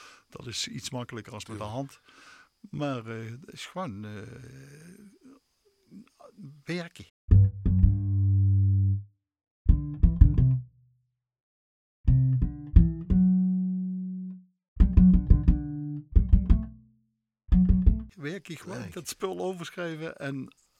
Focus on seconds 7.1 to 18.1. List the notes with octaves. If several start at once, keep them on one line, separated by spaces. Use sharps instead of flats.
G2
F#2
G2
D3
E3
D3
C3
C3
D3
E3
F#3
G3
F#3
D3
D3
D3
G3
G3
A3
F#3
F#3
A3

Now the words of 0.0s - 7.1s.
Dat is iets makkelijker als met de hand. Maar het is gewoon eh, werken.